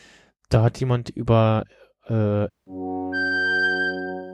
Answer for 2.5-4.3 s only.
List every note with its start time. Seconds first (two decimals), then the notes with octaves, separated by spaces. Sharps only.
2.68 F#2 F#3
3.12 G6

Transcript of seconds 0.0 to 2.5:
da hat jemand über äh,